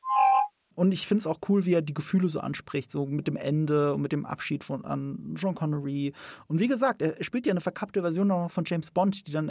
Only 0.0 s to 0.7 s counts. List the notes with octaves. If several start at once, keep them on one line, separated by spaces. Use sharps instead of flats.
G5 G#5 C6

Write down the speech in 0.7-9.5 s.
Und ich finde es auch cool, wie er die Gefühle so anspricht, so mit dem Ende und mit dem Abschied von an John Connery. Und wie gesagt, er spielt ja eine verkappte Version noch von James Bond, die dann